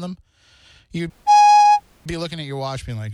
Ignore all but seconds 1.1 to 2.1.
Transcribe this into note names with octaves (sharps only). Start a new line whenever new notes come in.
G#5